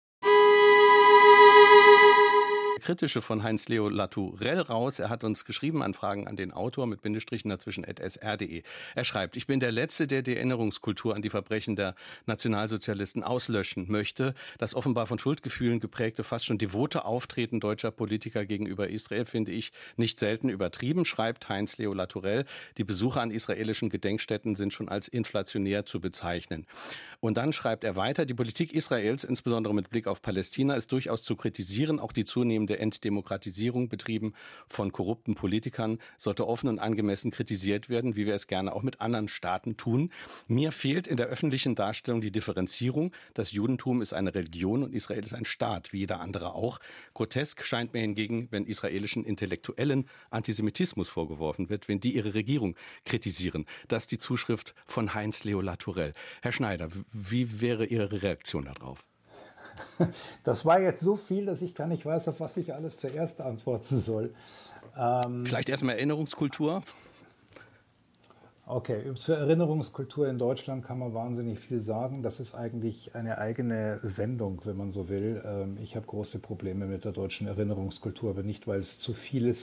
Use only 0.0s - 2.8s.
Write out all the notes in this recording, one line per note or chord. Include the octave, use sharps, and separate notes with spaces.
G#4 B5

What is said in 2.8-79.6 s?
kritische von Heinz-Leo Latourell raus. Er hat uns geschrieben an Fragen an den Autor mit Bindestrichen dazwischen at sr.de. Er schreibt, ich bin der Letzte, der die Erinnerungskultur an die Verbrechen der Nationalsozialisten auslöschen möchte. Das offenbar von Schuldgefühlen geprägte, fast schon devote Auftreten deutscher Politiker gegenüber Israel finde ich nicht selten übertrieben, schreibt Heinz-Leo Latourell. Die Besucher an israelischen jüdischen Gedenkstätten sind schon als inflationär zu bezeichnen. Und dann schreibt er weiter, die Politik Israels, insbesondere mit Blick auf Palästina, ist durchaus zu kritisieren. Auch die zunehmende Entdemokratisierung betrieben von korrupten Politikern sollte offen und angemessen kritisiert werden, wie wir es gerne auch mit anderen Staaten tun. Mir fehlt in der öffentlichen Darstellung die Differenzierung. Das Judentum ist eine Religion und Israel ist ein Staat, wie jeder andere auch. Grotesk scheint mir hingegen, wenn israelischen Intellektuellen Antisemitismus vorgeworfen wird, wenn die ihre Regierung kritisieren. Das ist die Zuschrift von Heinz Leo Latourell. Herr Schneider, wie wäre Ihre Reaktion darauf? Das war jetzt so viel, dass ich gar nicht weiß, auf was ich alles zuerst antworten soll. Ähm Vielleicht erstmal Erinnerungskultur. Okay, zur Erinnerungskultur in Deutschland kann man wahnsinnig viel sagen. Das ist eigentlich eine eigene Sendung, wenn man so will. Ähm, ich habe große Probleme mit der deutschen Erinnerungskultur, aber nicht, weil es zu viel ist,